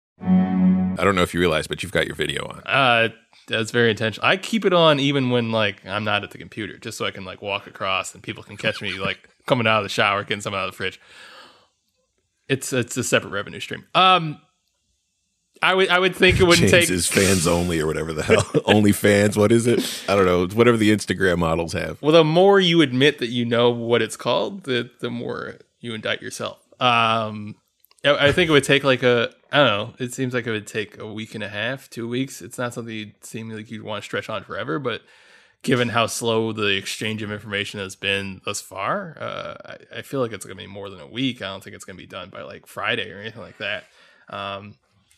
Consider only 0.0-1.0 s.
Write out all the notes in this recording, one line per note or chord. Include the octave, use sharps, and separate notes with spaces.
F#2 F#3 A3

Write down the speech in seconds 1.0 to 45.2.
I don't know if you realize, but you've got your video on. Uh, that's very intentional. I keep it on even when like I'm not at the computer, just so I can like walk across and people can catch me like coming out of the shower, getting something out of the fridge. It's it's a separate revenue stream. Um, I would I would think it wouldn't take. James's fans only or whatever the hell. only fans. What is it? I don't know. It's whatever the Instagram models have. Well, the more you admit that you know what it's called, the the more you indict yourself. Um, I I think it would take like a I don't know. It seems like it would take a week and a half, two weeks. It's not something you'd seem like you'd want to stretch on forever, but given how slow the exchange of information has been thus far, uh, I, I feel like it's going to be more than a week. I don't think it's going to be done by like Friday or anything like that. Um,